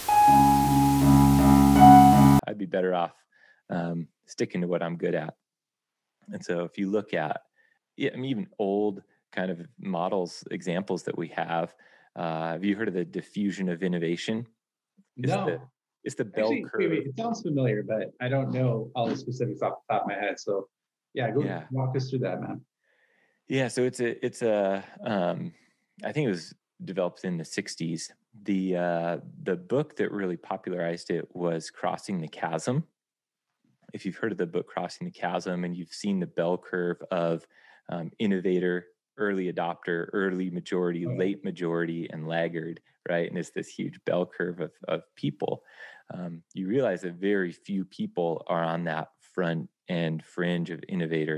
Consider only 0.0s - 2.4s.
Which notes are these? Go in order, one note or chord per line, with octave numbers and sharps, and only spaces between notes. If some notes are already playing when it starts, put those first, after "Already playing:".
G#5
C#2
C#3
C#2
C#2
C#2 F#5
C#2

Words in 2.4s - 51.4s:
i'd be better off um, sticking to what i'm good at. And so if you look at yeah, I mean, even old kind of models examples that we have uh, have you heard of the diffusion of innovation it's no the, it's the bell Actually, curve it sounds familiar but i don't know all the specifics off the top of my head so yeah go yeah. walk us through that man yeah, so it's a it's a um, I think it was developed in the '60s. The uh, the book that really popularized it was Crossing the Chasm. If you've heard of the book Crossing the Chasm and you've seen the bell curve of um, innovator, early adopter, early majority, late majority, and laggard, right? And it's this huge bell curve of of people. Um, you realize that very few people are on that front end fringe of innovator